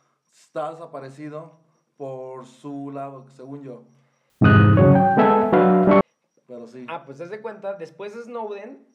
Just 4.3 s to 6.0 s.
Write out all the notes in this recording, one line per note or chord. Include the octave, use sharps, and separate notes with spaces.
F2 G#2 C3 E3 D#6 F#6
C#3 F#3 C#5
G5
G#3 B3 A4 E5 G#5
F#3 D4 F#4 B4 E5 F5
G3 D4 E5 C#6